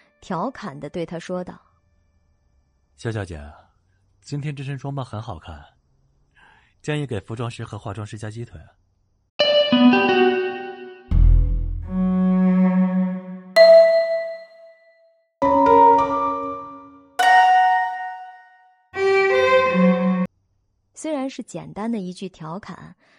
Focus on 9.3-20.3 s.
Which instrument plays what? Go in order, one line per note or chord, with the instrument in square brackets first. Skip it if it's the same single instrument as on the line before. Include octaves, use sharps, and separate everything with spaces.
[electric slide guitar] D5
B3
G4
F#4
[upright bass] E1
[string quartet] F#3
[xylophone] E5
[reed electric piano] C#4 C#5 [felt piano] A#5 B5
[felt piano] A#4
D6
[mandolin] F#5 A#5
[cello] G4
C5
F#3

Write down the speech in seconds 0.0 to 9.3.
调侃的对他说道：“肖小姐，今天这身装扮很好看，建议给服装师和化妆师加鸡腿。”